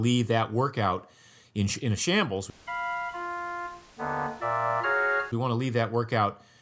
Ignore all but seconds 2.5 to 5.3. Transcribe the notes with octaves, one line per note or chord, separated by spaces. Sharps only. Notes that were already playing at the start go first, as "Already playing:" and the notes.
F5 B5
F4
D#2 D3 B3
A#2 D5 E5
F#4 G#4 C#5 F5 A#5 F6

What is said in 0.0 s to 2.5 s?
leave that workout in, in a shambles.